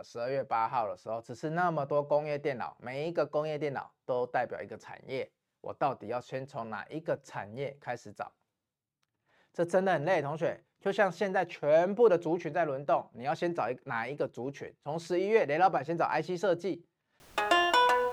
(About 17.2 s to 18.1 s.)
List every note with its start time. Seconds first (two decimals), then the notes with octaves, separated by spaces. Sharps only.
17.38 G#3
17.51 F4
17.74 B4
17.89 B3